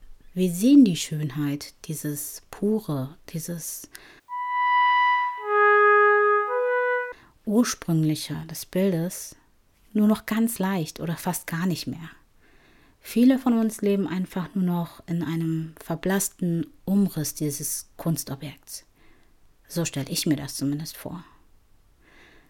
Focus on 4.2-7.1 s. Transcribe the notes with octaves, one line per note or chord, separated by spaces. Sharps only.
B5
G#4
B4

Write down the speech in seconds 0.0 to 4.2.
wir sehen die Schönheit dieses pure, dieses